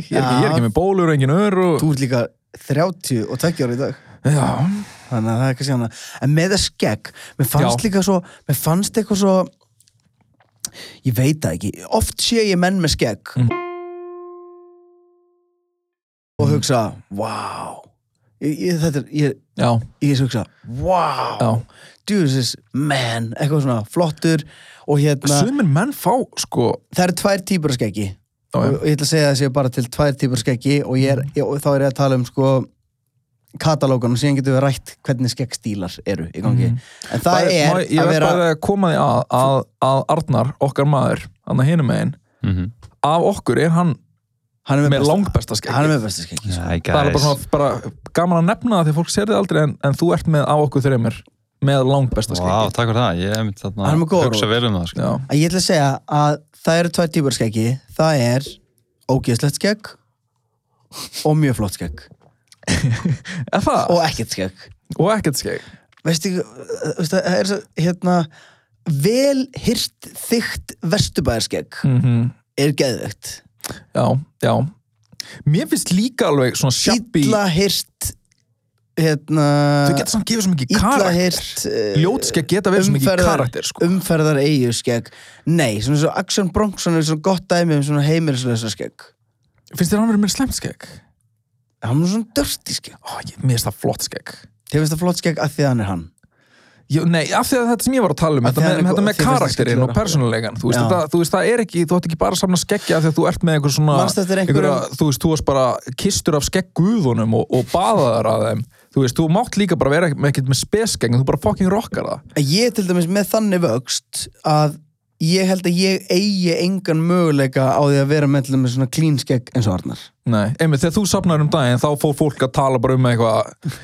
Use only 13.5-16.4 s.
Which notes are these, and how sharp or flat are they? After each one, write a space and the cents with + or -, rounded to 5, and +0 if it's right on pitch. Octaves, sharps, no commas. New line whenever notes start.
F4 +15